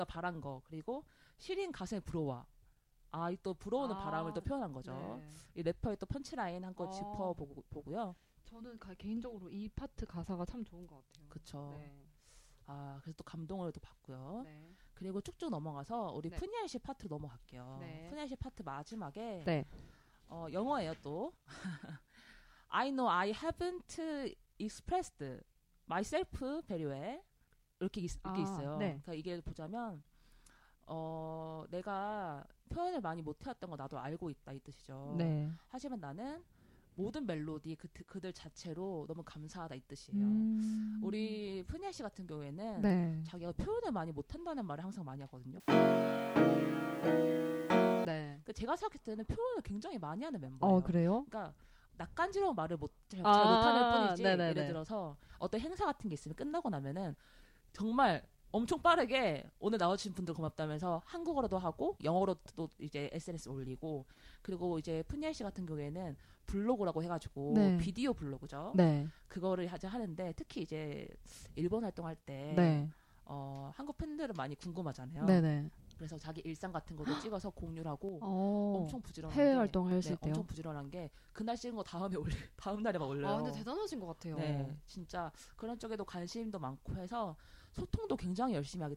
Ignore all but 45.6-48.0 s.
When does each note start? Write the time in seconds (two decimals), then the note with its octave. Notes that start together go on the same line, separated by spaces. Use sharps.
45.68 C#3 F#3 A#3 E4
46.36 C#3 E3 A#3 D#4
47.03 E3 B3 D#4
47.70 F#3 A#3 E4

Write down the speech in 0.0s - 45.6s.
바란 거 그리고 시린 가슴에 불어와. 아, 이또 불어오는 아, 바람을 또 표현한 거죠. 네. 이 래퍼의 또 펀치라인 한거 어. 짚어보고요. 저는 가- 개인적으로 이 파트 가사가 참 좋은 것 같아요. 그쵸. 네. 아, 그래서 또 감동을 또 받고요. 네. 그리고 쭉쭉 넘어가서 우리 네. 프니엘 씨 파트 넘어갈게요. 네. 프니엘 씨 파트 마지막에 네. 어, 영어예요 또. I know I haven't expressed myself very well. 이렇게, 있, 이렇게 아, 있어요. 네. 그러니까 이게 보자면 어, 내가 표현을 많이 못해왔던 거 나도 알고 있다 이 뜻이죠. 네. 하지만 나는 모든 멜로디 그, 그들 자체로 너무 감사하다 이 뜻이에요. 음. 우리 푸니엘 씨 같은 경우에는 네. 자기가 표현을 많이 못한다는 말을 항상 많이 하거든요.